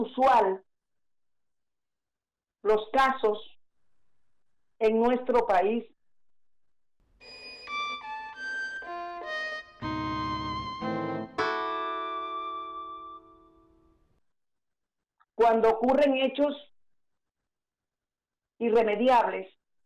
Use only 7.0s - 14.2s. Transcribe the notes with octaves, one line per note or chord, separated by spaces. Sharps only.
D#7
D6
A5
G6
F4
D#5
C#2 G#2 B2 D#4 C6
A2 D#3 E3 A3 C4
E4 F#4 A4 D6